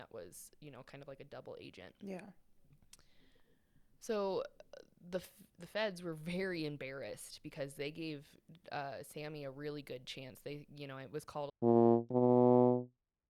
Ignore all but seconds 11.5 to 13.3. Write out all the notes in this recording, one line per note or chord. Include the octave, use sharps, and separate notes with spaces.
A#2
B2